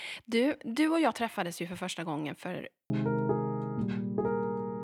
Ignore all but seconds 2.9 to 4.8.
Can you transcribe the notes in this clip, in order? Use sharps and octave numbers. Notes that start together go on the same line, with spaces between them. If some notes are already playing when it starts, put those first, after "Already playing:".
Already playing: C3 D#3 G#3
A#4
G#4
A#2 G3
G#4
A#4